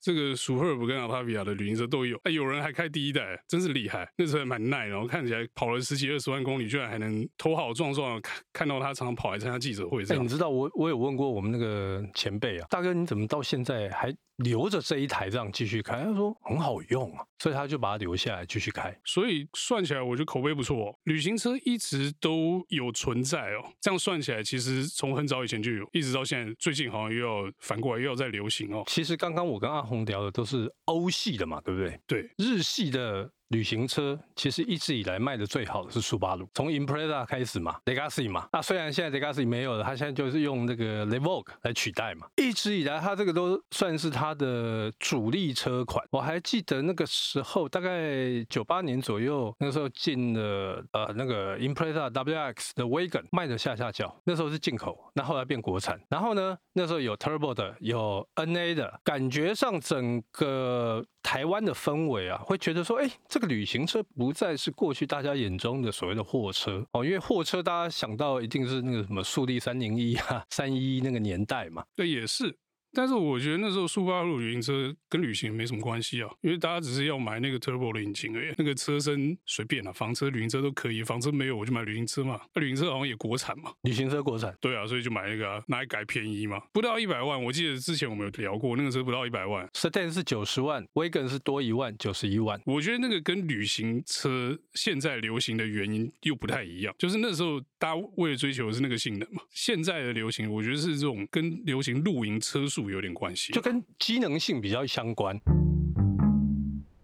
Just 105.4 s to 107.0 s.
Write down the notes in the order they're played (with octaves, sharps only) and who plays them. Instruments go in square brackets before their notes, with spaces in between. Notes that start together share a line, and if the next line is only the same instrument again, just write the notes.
[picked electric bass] D2 D3 F3
G#1 G2
D2 G#3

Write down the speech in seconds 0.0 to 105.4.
这个 Superb 跟 Octavia 的旅行车都有，哎，有人还开第一代，真是厉害。那车还蛮耐，然后看起来跑了十几二十万公里，居然还能头好壮壮。看看到他常常跑来参加记者会，这样。你知道我我有问过我们那个前辈啊，大哥你怎么到现在还留着这一台这样继续开？他说很好用啊，所以他就把它留下来继续开。所以算起来，我觉得口碑不错哦。旅行车一直都有存在哦，这样算起来，其实从很早。以前就有，一直到现在，最近好像又要反过来又要再流行哦。其实刚刚我跟阿红聊的都是欧系的嘛，对不对？对，日系的。旅行车其实一直以来卖的最好的是苏巴鲁，从 Impreza 开始嘛，Legacy 嘛。那虽然现在 Legacy 没有了，它现在就是用那个 l e v o k 来取代嘛。一直以来，它这个都算是它的主力车款。我还记得那个时候，大概九八年左右，那个时候进了呃那个 Impreza WX 的 Wagon 卖的下下叫，那时候是进口，那后来变国产。然后呢，那时候有 Turbo 的，有 NA 的，感觉上整个。台湾的氛围啊，会觉得说，哎，这个旅行车不再是过去大家眼中的所谓的货车哦，因为货车大家想到一定是那个什么速力三零一啊、三一那个年代嘛，对，也是。但是我觉得那时候速八路旅行车跟旅行没什么关系啊，因为大家只是要买那个 turbo 的引擎而已，那个车身随便啊，房车、旅行车都可以，房车没有我就买旅行车嘛，那旅行车好像也国产嘛，旅行车国产，对啊，所以就买那个啊，拿来改便宜嘛，不到一百万，我记得之前我们有聊过，那个车不到一百万，Sedan 是九十万，Wagon 是多一万，九十一万，我觉得那个跟旅行车现在流行的原因又不太一样，就是那时候大家为了追求的是那个性能嘛，现在的流行我觉得是这种跟流行露营车速度有点关系，就跟机能性比较相关。